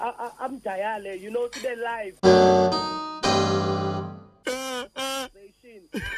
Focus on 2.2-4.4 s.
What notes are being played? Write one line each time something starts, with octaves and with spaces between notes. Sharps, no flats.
F#2 B2 D3 F#3 A3
D#4
A1 G2 C4 B4 D#5 G5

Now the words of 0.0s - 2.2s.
amdayale you know sibe live.